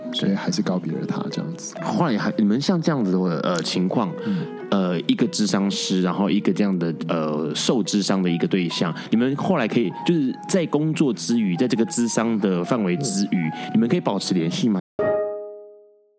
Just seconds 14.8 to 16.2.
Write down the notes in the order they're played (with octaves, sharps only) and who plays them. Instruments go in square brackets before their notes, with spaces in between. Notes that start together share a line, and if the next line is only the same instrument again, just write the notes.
[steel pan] G#4 D#5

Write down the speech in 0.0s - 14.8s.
所以还是告别了他这样子。后来还你们像这样子的呃情况。嗯呃，一个智商师，然后一个这样的呃受智商的一个对象，你们后来可以就是在工作之余，在这个智商的范围之余，嗯、你们可以保持联系吗？